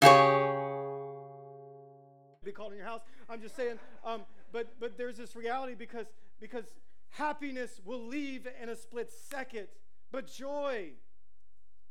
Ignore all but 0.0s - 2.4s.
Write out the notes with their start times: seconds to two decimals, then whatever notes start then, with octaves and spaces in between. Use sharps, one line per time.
0.02 C#3 G4 G#4 C#5